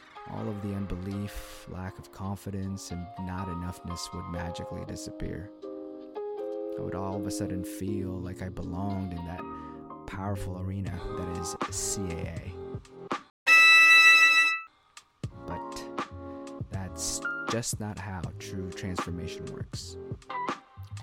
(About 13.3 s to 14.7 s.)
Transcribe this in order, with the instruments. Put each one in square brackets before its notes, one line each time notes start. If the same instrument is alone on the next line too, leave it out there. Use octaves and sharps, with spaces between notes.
[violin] E6 B6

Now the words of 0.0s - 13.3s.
all of the unbelief, lack of confidence, and not enoughness would magically disappear. I would all of a sudden feel like I belonged in that powerful arena that is CAA.